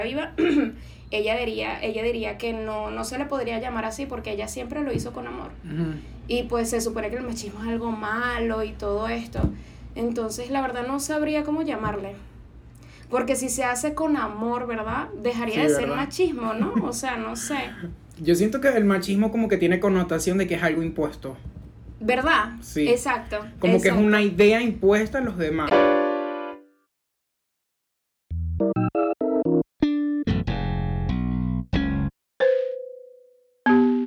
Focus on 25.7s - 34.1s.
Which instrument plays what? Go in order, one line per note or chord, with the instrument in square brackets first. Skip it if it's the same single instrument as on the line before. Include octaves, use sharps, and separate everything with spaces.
[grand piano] D4 F4 G4 B4 C#5 D5
[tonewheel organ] E2
G3 E4 A#4 D5
A#2 F#3 D#4 G5 E6
E4 G#4 D5 F5 E6
C4 D#4 A4 A#4 E5
E3 C#4 D#4 F4 A#4
[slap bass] D4
A1 F#2 B2 A3
F1 G#2
B1
F#1 C#2 A#2 C#4
[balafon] B4 C5
B3 G4